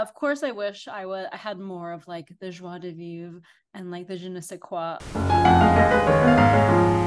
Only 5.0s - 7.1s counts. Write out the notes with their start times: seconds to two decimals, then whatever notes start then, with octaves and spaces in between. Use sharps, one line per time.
5.15 F#1
5.30 F3 G#5
5.45 F2 F#5
5.61 G#3 F5
5.76 D#2 D#5
5.91 G#3 B4
6.07 D#3 C#5
6.22 B3
6.27 F5
6.37 G#2 F5
6.53 G#3 C#5
6.69 F3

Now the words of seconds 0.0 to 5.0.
of course, I wish I would. I had more of like the joie de vivre and like the je ne sais quoi